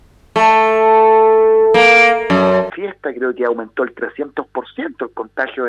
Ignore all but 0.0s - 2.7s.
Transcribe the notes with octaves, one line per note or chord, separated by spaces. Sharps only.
A3
A#3
F#2